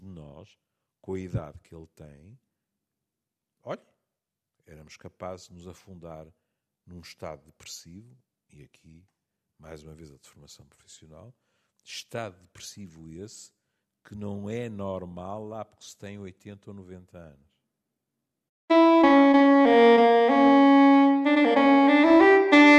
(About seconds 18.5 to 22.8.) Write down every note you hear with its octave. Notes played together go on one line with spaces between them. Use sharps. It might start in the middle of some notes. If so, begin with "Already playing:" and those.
E4
C#4
C#4
A#3
A#3
C#4
D4
D4
A#3
C#4
D4
E4
G4
D4